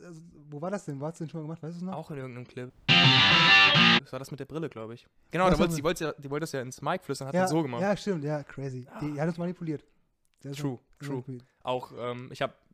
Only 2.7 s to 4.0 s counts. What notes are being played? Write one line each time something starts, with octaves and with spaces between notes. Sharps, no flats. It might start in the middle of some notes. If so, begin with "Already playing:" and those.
F3 C4
C3
G2 D4
F3 E4
D4 G4
A#2 F3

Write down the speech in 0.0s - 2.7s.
Also, wo war das denn? Wo hat sie denn schon mal gemacht? Weißt du es noch? Auch in irgendeinem Clip.